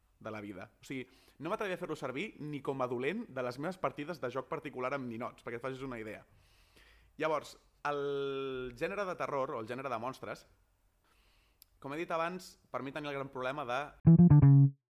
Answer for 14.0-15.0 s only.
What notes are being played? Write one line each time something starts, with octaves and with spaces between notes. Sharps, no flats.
E3
F3
D3
C#3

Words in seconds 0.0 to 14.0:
de la vida. O sigui, no m'atrevia a fer-lo servir ni com a dolent de les meves partides de joc particular amb ninots, perquè et facis una idea. Llavors, el gènere de terror, o el gènere de monstres, com he dit abans, per mi tenia el gran problema de